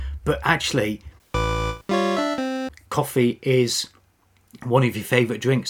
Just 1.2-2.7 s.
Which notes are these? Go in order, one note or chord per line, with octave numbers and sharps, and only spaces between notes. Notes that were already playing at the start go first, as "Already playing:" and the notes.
A1 B4 D6
G3 F4 C#5
D4 E5
C4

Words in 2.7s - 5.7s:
coffee is one of your favourite drinks.